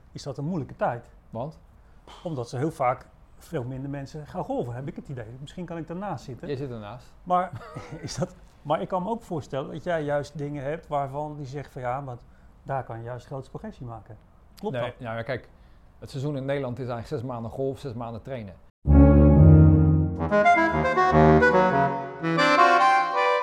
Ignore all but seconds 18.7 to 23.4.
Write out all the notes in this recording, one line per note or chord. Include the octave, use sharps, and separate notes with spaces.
D2 D3 C#4
F2 D#3
E2
G#3
F5
E4
D#2
C5
F#4
D#2
B4
F#3
C#3
E3
C4 D4 D5
F4 F#4 C5
G5 C6
B4 D5